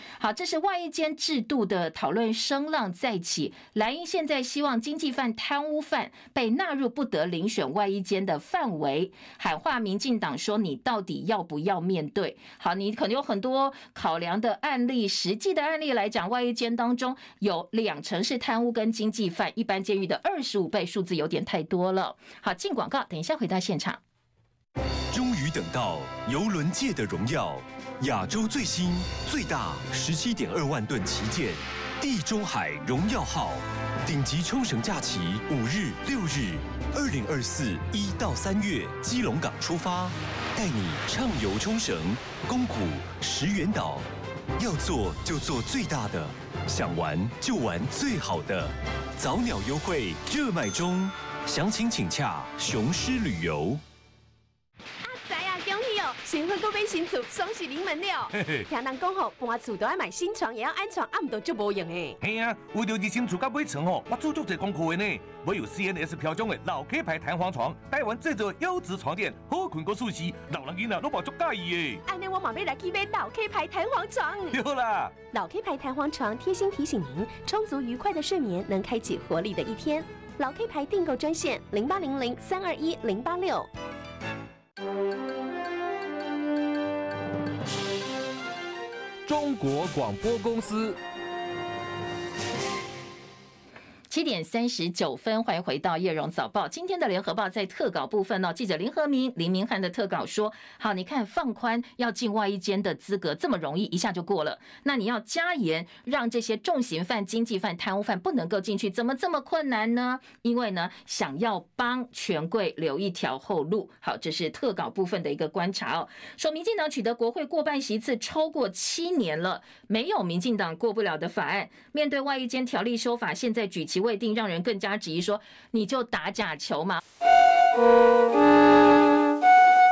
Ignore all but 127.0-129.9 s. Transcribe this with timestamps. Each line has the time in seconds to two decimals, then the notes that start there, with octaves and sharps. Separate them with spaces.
127.23 F5 F#5
127.75 A#3 B4
128.32 D4 G#4
129.44 F#5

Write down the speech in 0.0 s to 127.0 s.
好，这是外一间制度的讨论声浪再起。蓝营现在希望经济犯、贪污犯被纳入不得遴选外役监的范围，喊话民进党说：“你到底要不要面对？”好，你可能有很多考量的案例，实际的案例来讲，外一间当中有两成是贪污跟经济犯，一般监狱的二十五倍数字有点太多了。好，进广告，等一下回到现场。终于等到邮轮界的荣耀。亚洲最新、最大十七点二万吨旗舰“地中海荣耀号”顶级冲绳假期五日六日，二零二四一到三月，基隆港出发，带你畅游冲绳、宫古、石垣岛。要做就做最大的，想玩就玩最好的。早鸟优惠热卖中，详情请洽雄狮旅游。新婚搁买新厝，双喜临门了。听人讲吼，搬厝都要买新床，也要安床，暗都就无用诶。嘿啊，为了你新厝甲买床吼，我做足侪功课的呢。我有 CNS 标准的老 K 牌弹簧床，台湾制作优质床垫，好困过舒适，老人家啊都无足介意诶。安尼我马上来去买老 K 牌弹簧床。对啦，老 K 牌弹簧床贴心提醒您，充足愉快的睡眠能开启活力的一天。老 K 牌订购专线零八零零三二一零八六。中国广播公司。七点三十九分，欢迎回到叶荣早报。今天的联合报在特稿部分呢，记者林和明、林明翰的特稿说：好，你看放宽要进外役间的资格这么容易，一下就过了。那你要加严，让这些重刑犯、经济犯、贪污犯不能够进去，怎么这么困难呢？因为呢，想要帮权贵留一条后路。好，这是特稿部分的一个观察哦。说民进党取得国会过半席次超过七年了，没有民进党过不了的法案。面对外役间条例修法，现在举旗。未定，让人更加质疑说，你就打假球嘛？